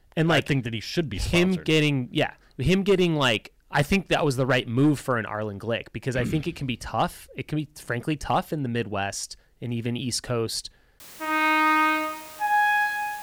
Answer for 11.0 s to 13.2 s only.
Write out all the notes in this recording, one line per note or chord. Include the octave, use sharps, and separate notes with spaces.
D#4
G#5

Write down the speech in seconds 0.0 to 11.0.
And I think that he should be him getting, yeah, him getting like, I think that was the right move for an Arlen Glick because I think it can be tough. It can be frankly tough in the Midwest and even East Coast